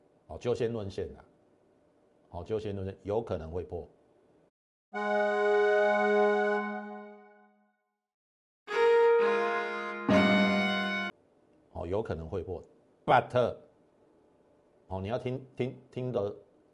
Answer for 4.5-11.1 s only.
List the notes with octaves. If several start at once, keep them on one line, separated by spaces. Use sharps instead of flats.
G#3 F#5
G#4 A#4
G#3 F4
G2 F4 D#5 F#5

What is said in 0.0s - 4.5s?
哦，就先论线的。好，就先论线有可能会破，